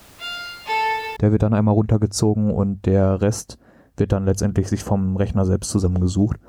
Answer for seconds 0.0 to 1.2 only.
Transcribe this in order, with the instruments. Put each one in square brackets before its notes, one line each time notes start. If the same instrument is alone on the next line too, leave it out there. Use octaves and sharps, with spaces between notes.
[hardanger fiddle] F5
A4